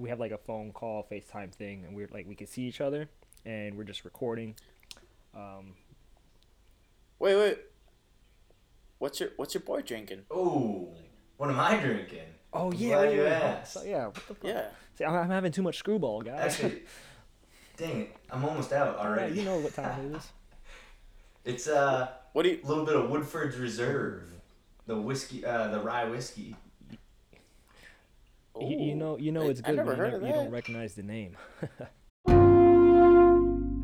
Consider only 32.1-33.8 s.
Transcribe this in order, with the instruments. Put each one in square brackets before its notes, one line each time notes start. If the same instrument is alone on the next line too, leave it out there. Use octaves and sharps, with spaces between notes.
[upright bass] G1 C#4 [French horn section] F4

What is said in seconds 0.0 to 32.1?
We have like a phone call, FaceTime thing, and we're like we can see each other, and we're just recording. Um, Wait, wait. What's your what's your boy drinking? Oh, what am I drinking? oh I'm yeah, glad wait, you wait, hold- asked. so, yeah. What the fuck? Yeah. See, I'm, I'm having too much screwball, guys. Actually, dang it, I'm almost out yeah, already. you know what time it is. It's uh, What do you a little bit of Woodford's Reserve, the whiskey, uh, the rye whiskey. You, you know, you know I- it's I good never when you, heard never- of you don't recognize the name.